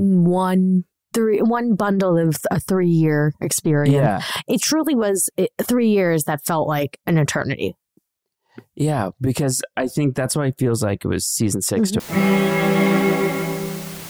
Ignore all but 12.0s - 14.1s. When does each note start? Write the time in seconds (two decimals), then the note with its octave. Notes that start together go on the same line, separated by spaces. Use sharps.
12.11 E3 G3 C#4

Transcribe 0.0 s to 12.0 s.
in one three one bundle of a three year experience. Yeah. It truly was it, three years that felt like an eternity. Yeah, because I think that's why it feels like it was season 6 Mm-hmm.